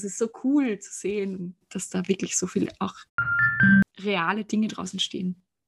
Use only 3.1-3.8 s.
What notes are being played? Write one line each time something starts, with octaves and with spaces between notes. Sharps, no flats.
F6
A6
C3 G3 G6